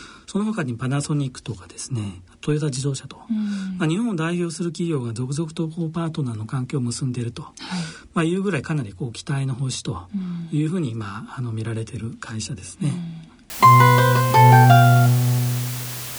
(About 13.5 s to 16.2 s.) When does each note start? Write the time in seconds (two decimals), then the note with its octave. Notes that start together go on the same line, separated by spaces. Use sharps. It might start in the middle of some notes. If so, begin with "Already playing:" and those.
13.62 B2 C6
13.80 B4
13.98 C5
14.15 C5
14.34 B2 A4
14.52 G5
14.70 F5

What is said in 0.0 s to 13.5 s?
その他にパナソニックとかですねトヨタ自動車と、まあ、日本を代表する企業が続々とこうパートナーの関係を結んでいると、はい。まあ、いうぐらいかなりこう期待の星というふうに、まあ、あの見られている会社ですね。